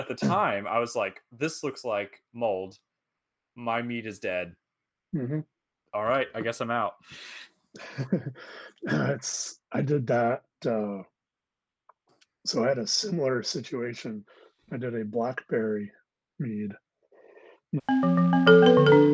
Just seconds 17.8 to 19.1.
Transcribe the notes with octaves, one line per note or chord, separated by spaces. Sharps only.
C4
F3
F3
C4
F3 A4
B3 B4
D3
A4
D4